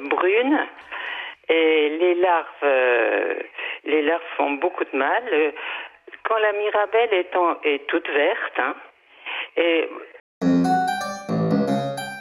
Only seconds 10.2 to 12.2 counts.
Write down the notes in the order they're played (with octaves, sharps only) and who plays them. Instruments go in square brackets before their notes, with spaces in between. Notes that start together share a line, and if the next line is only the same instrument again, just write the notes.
[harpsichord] F2
F#4
G5
D5
A1
C#2
C#3
G5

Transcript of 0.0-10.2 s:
brunes. Et les larves, euh, les larves font beaucoup de mal quand la Mirabelle est, est toute verte, hein, et